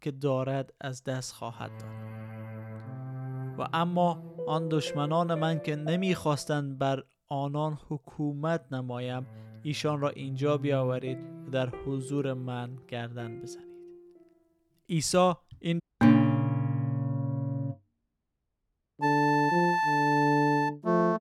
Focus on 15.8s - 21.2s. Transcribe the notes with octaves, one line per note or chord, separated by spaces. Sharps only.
A#2 C#3 A#3 D4
D3 A5
F3
D3
F3 A3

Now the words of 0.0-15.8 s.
که دارد از دست خواهد داد. و اما آن دشمنان من که نمی‌خواستند بر آنان حکومت نمایم. ایشان را اینجا بیاورید و در حضور من گردن بزنید. عیسی این